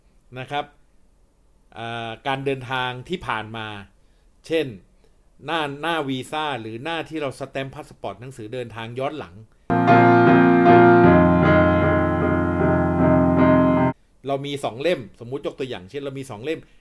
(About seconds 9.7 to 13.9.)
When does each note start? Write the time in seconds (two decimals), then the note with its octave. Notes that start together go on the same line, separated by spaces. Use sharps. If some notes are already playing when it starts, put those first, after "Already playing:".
Already playing: A#2 F3 C4 F4
9.87 A#2 F3 C4 F4
10.26 A#2 F3 C4 F4
10.65 A#2 F3 C4 F4
11.04 F2 D#3 G#3
11.43 F2 D#3 G#3
11.81 F2 D#3 G#3
12.21 F2 D#3 G#3
12.60 F2 C3 D#3 G#3
12.98 F2 C3 D#3 G#3
13.37 F2 C3 D#3 G#3
13.77 C3